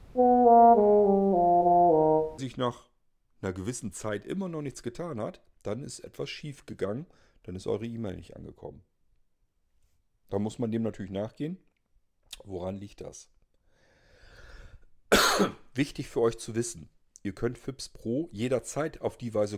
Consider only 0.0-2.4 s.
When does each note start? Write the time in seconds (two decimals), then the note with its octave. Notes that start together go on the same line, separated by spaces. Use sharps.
0.17 B3
0.46 A#3
0.76 G#3
1.05 G3
1.33 F3
1.63 F3
1.91 D#3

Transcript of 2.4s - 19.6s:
sich nach einer gewissen Zeit immer noch nichts getan hat, dann ist etwas schief gegangen, dann ist eure E-Mail nicht angekommen. Da muss man dem natürlich nachgehen. Woran liegt das? Wichtig für euch zu wissen, Ihr könnt FIPS Pro jederzeit auf die Weise